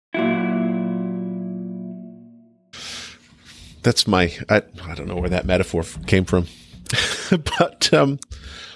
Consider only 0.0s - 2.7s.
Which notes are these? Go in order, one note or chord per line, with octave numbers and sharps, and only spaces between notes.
A#2 F#3 E4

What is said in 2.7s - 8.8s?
that's my, I, I don't know where that metaphor came from, but, um,